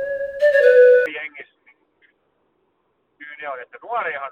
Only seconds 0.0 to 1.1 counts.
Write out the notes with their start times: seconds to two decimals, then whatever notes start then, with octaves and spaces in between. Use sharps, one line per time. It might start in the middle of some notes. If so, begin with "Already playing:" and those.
Already playing: C#5
0.41 D5
0.52 C#5
0.62 B4